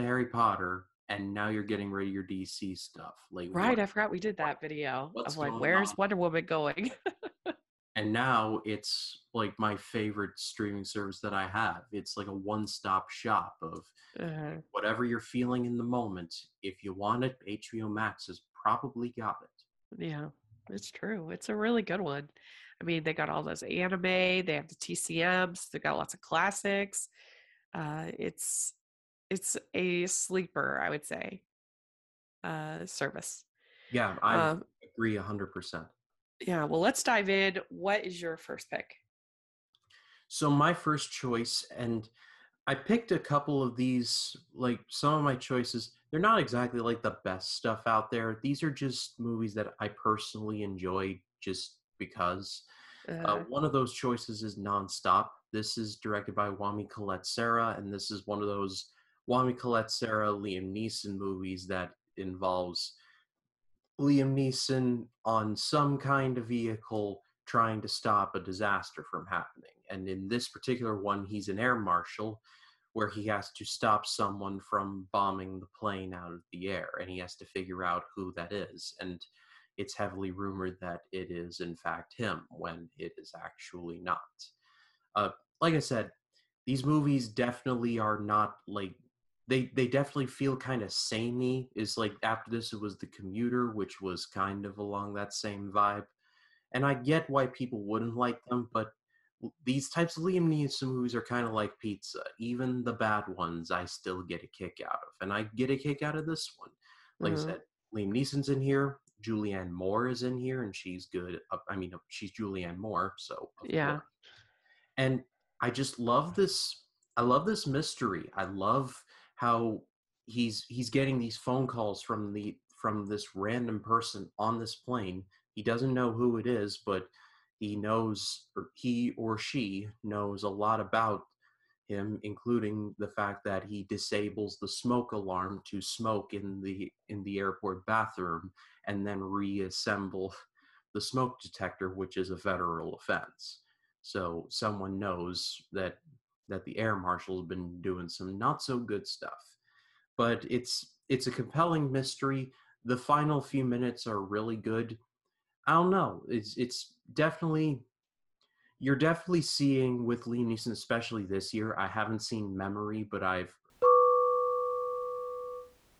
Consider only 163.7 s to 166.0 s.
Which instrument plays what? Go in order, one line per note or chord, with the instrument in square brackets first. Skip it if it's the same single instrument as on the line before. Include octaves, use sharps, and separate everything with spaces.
[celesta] B4 C#6 D6